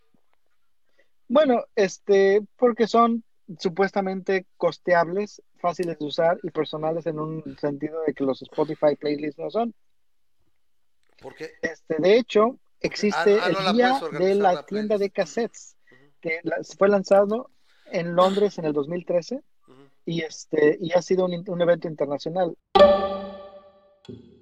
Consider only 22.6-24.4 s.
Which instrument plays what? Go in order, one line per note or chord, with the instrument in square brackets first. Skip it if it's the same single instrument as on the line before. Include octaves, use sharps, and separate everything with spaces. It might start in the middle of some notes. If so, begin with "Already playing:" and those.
[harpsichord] G4 D5